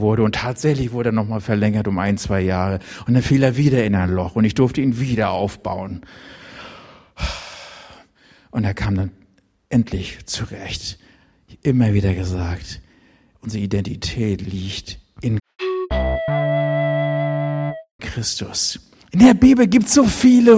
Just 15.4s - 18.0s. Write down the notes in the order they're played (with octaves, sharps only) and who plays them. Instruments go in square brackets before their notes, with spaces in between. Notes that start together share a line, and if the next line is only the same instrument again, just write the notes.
[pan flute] F#4
[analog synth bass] C2 [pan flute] E5
[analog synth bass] D3